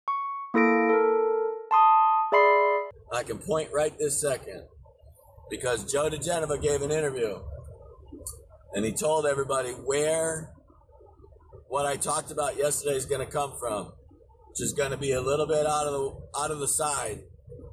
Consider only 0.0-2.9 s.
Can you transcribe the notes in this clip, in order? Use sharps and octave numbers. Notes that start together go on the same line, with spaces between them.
C#6
A#3 E4 A4 A#6 D7
A4 A#4
A5 C6 D#6
G#4 D5 E5 B5 C6 C7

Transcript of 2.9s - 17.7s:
I can point right this second because Joe diGenova gave an interview and he told everybody where what I talked about yesterday is going to come from, which is going to be a little bit out of the out of the side.